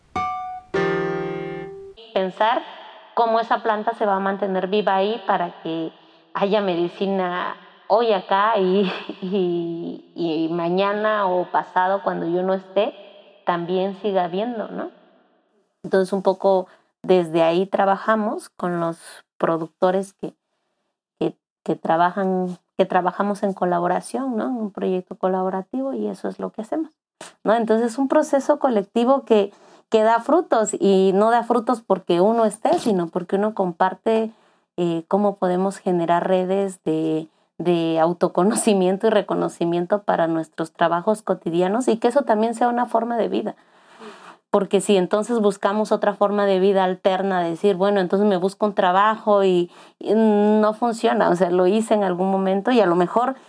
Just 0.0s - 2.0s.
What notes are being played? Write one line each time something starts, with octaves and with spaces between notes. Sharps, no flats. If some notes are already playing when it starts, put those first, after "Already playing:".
F#5 D6
D#3 F3 G4